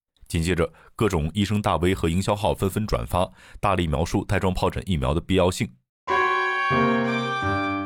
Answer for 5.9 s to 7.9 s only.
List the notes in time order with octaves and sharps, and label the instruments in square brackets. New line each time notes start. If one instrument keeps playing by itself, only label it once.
[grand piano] F#4 B5 C6 [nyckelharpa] C#5 G5
[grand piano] C3 A#3 C5
[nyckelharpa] G5 D6
[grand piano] G2